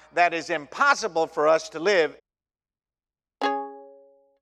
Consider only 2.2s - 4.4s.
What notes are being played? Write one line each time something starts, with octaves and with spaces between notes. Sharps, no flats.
C#4 G#4 C#5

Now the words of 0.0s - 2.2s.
that is impossible for us to live